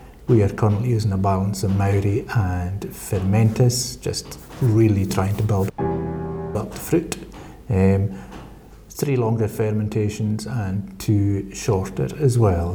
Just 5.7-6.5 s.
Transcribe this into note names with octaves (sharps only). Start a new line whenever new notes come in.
E1 E2 C3 E3 G3 G#5